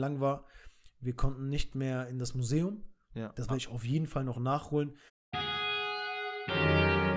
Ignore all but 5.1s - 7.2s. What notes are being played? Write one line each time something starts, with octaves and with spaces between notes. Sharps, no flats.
G#4 F#5
F2 D#3 F#3 G#3 C#4 G4 A#4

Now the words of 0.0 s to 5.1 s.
lang war. Wir konnten nicht mehr in das Museum. Ja. Das werde ich auf jeden Fall noch nachholen.